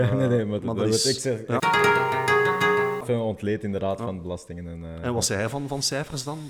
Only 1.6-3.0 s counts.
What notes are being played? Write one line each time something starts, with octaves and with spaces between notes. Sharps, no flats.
F#3 A#4
G#4
C3 A#4
C3
C3
F#3 G#4
F#3
F#3 G#4
C3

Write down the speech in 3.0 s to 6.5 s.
even ontleed inderdaad van belastingen. En, eh, En wat zei hij van, van cijfers dan?